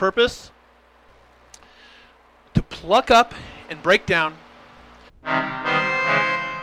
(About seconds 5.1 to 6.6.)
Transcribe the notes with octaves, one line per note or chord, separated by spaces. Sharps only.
C3 D#3 G3
D#3 G3 B3 C5
C#3 E3 G#3 C#4